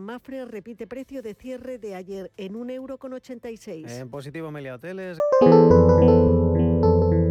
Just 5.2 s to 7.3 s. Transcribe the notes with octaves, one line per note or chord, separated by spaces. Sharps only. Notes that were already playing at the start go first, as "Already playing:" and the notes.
Already playing: D5
C5
E3 B3 G#4
A4
F2 B4
B4
E3 B3
A4
F2
E3 B3
F2 A4
A4
E3